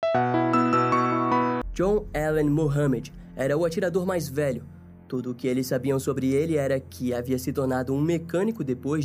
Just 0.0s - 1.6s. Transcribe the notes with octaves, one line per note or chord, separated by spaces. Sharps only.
E5
B2 F#5
E4
B3 E6
B2 E6
B2 C#6
E4
B3 B5